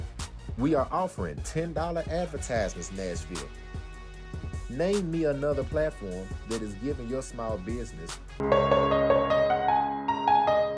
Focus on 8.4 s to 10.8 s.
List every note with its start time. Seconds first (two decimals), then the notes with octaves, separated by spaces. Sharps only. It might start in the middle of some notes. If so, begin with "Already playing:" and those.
Already playing: C#2 C#3 G#3
8.52 C#5
8.71 C#5
8.91 D#5
9.10 C#5
9.30 D#5
9.50 F#5
9.68 G#5
10.08 A#5
10.28 G#5
10.47 D#5